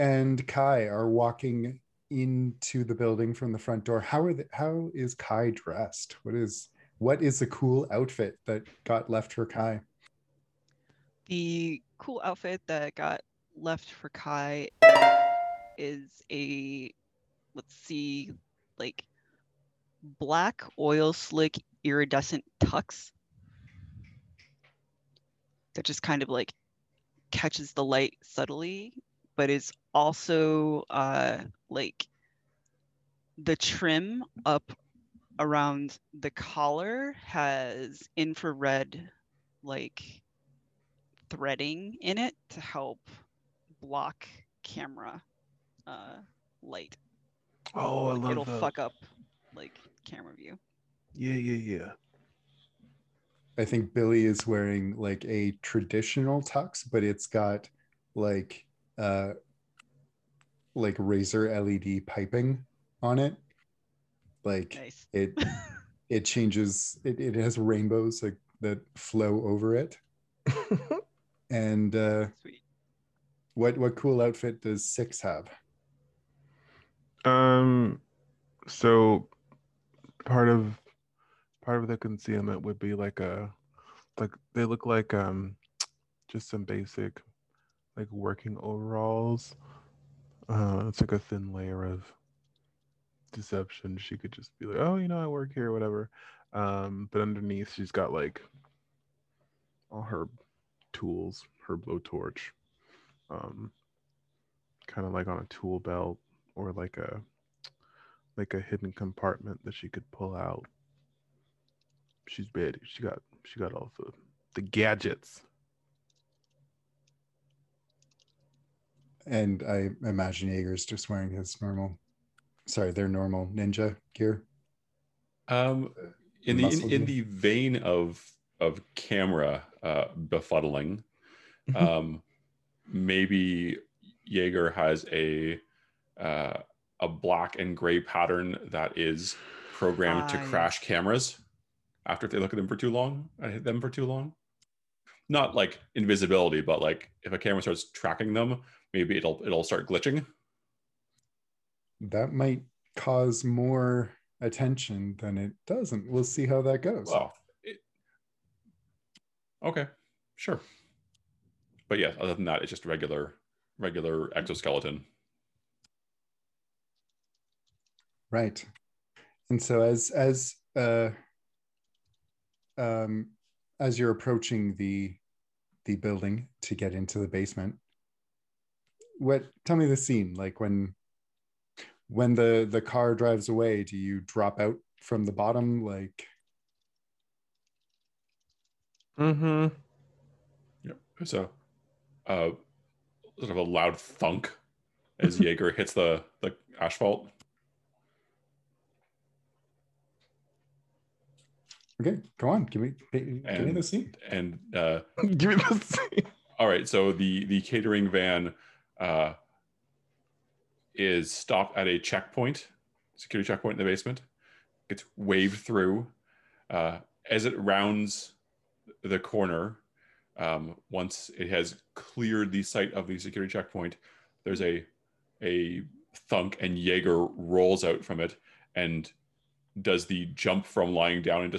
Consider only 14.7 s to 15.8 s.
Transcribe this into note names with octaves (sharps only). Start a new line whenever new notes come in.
E5
D5
A#5
F5